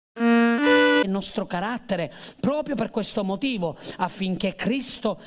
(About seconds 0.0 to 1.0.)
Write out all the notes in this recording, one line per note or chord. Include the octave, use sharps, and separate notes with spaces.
A#3
D4 B4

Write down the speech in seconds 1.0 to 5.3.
il nostro carattere proprio per questo motivo, affinché Cristo